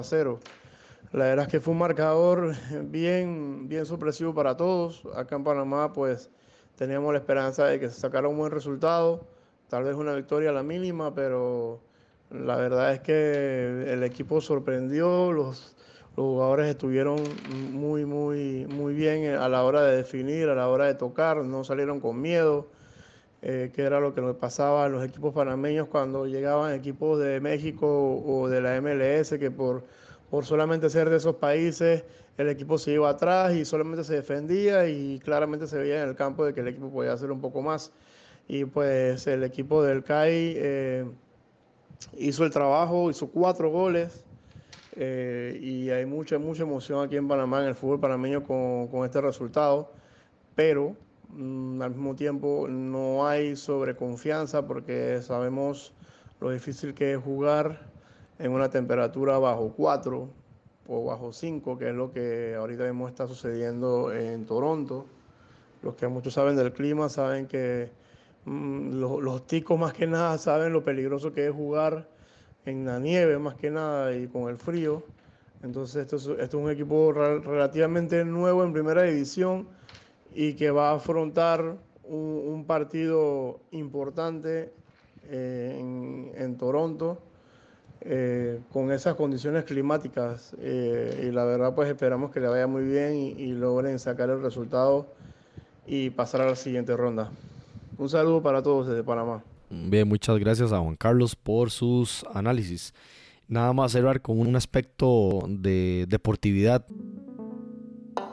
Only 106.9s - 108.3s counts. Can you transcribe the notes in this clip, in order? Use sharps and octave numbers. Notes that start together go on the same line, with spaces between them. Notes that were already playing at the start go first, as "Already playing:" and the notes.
Already playing: F#3 G3 A3
B3
C#4
B3
A3
B3
G3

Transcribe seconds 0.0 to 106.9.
0. La verdad es que fue un marcador bien, bien sorpresivo para todos. Acá en Panamá, pues teníamos la esperanza de que se sacara un buen resultado, tal vez una victoria a la mínima, pero la verdad es que el equipo sorprendió, los, jugadores estuvieron muy, muy, muy bien a la hora de definir, a la hora de tocar, no salieron con miedo. Eh, que era lo que nos pasaba a los equipos panameños cuando llegaban equipos de México o de la MLS, que por por solamente ser de esos países, el equipo se iba atrás y solamente se defendía y claramente se veía en el campo de que el equipo podía hacer un poco más. Y pues el equipo del CAI eh, hizo el trabajo, hizo cuatro goles. Eh, y hay mucha, mucha emoción aquí en Panamá, en el fútbol panameño, con, con este resultado. Pero mm, al mismo tiempo no hay sobreconfianza porque sabemos lo difícil que es jugar en una temperatura bajo 4 o bajo 5, que es lo que ahorita mismo está sucediendo en Toronto. Los que muchos saben del clima saben que mm, los, los, ticos más que nada saben lo peligroso que es jugar en la nieve más que nada y con el frío. Entonces esto es, esto es un equipo relativamente nuevo en primera división y que va a afrontar un, partido importante eh, en, en, Toronto eh, con esas condiciones climáticas eh, y la verdad pues esperamos que le vaya muy bien y, y logren sacar el resultado y pasar a la siguiente ronda. Un saludo para todos desde Panamá. Bien, muchas gracias a Juan Carlos por sus análisis. Nada más cerrar con un aspecto de deportividad